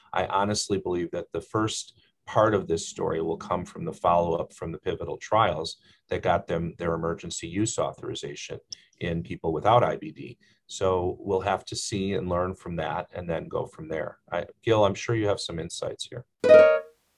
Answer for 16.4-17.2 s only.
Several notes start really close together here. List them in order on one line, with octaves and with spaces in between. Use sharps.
B4 D#5 A#4 C#5